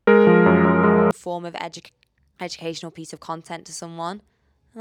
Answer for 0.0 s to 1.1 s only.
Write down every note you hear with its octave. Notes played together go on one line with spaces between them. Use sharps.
G#3 A#4
F3
F#2
F#2
G#3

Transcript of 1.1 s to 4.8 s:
form of edu- educational piece of content to someone. And